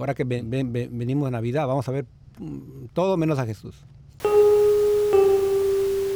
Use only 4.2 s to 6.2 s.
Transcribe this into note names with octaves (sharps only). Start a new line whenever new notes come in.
G#4
G4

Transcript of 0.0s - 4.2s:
Ahora que ven- ven- ven- venimos de Navidad, vamos a ver mm, todo menos a Jesús.